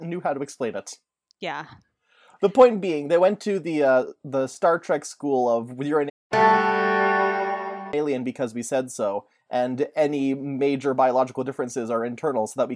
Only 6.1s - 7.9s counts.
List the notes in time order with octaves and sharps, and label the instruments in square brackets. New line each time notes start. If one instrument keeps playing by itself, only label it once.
[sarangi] G3 [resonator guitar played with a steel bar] A3 [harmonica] F#4